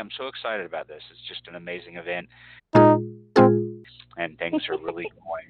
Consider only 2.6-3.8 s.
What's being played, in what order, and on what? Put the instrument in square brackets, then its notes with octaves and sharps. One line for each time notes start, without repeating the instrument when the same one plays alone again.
[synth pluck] A#2 G#3 F4 G#4 [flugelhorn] D#4
[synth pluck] A#2 G#3 F4 G#4 [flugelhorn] C4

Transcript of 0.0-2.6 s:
I'm so excited about this. It's just an amazing event,